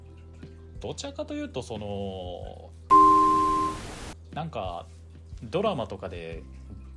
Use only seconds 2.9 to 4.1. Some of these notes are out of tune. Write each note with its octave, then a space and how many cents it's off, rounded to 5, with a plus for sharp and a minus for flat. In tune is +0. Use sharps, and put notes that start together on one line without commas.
D#4 +0 G4 +0 C6 +0